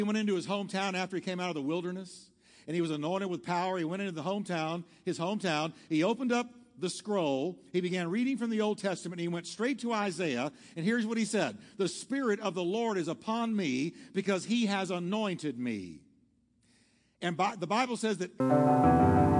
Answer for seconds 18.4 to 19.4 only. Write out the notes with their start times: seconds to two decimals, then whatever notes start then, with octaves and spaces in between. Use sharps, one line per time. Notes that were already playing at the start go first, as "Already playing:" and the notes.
Already playing: C3 C4
18.50 D3 D4
18.66 B2 B3
18.83 E2 E3
19.00 G2
19.16 D3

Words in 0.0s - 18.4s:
went into his hometown after he came out of the wilderness and he was anointed with power, he went into the hometown, his hometown, he opened up the scroll, he began reading from the Old Testament, he went straight to Isaiah, and here's what he said The Spirit of the Lord is upon me because he has anointed me. And by, the Bible says that